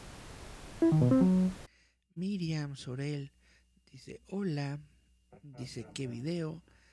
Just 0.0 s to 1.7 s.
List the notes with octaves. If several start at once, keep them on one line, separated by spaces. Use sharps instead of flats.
E4
D#3
B2
C4
F#3